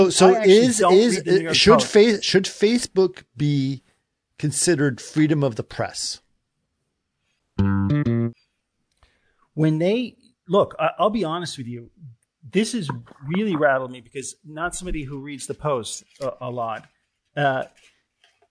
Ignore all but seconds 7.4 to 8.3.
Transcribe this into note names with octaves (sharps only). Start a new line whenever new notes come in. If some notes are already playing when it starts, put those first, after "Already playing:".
G2
D3
A#2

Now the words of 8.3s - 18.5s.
when they look, I, I'll be honest with you. This has really rattled me because not somebody who reads the post a, a lot. Uh,